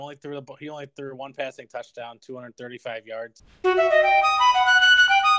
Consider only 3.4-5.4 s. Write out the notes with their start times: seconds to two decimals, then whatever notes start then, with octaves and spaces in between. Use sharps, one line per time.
3.64 F#4
3.78 E5
3.90 D#5
4.03 G5
4.23 D#6
4.40 B5
4.54 F#5
4.66 F#6
4.81 F#6
4.97 F#6
5.09 G5
5.24 D#6